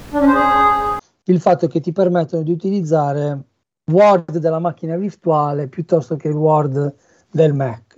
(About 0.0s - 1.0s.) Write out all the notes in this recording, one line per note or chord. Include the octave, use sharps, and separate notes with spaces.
D4
C#4
C5
G#4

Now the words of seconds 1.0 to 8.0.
il fatto che ti permettono di utilizzare Word della macchina virtuale piuttosto che il Word del Mac.